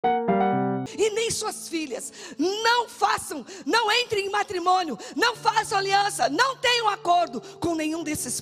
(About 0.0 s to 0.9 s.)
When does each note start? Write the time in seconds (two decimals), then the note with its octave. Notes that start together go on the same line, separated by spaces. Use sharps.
0.04 A#3 F#5
0.28 G3 F5
0.40 F#5
0.52 C3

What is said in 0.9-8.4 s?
E nem suas filhas. Não façam, não entrem em matrimônio, não façam aliança, não tenham acordo com nenhum desses